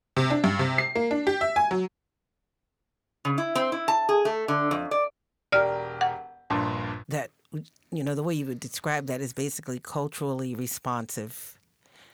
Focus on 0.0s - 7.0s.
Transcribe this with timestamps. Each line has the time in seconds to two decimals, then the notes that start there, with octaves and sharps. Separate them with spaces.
0.17 C3
0.30 D4
0.44 G2
0.59 C3
0.78 C7
0.95 A#3
1.11 D4
1.27 G4
1.41 E5
1.56 G#5
1.71 F#3
3.25 C#3
3.38 E4
3.55 C4
3.72 E4
3.88 A5
4.09 G#4
4.25 A3
4.48 D3
4.71 F2
4.91 D5
5.52 E1 G4 A#4 D5 F6
6.01 F#5
6.50 A#1 G2 A#2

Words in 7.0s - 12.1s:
that, you know, the way you would describe that is basically culturally responsive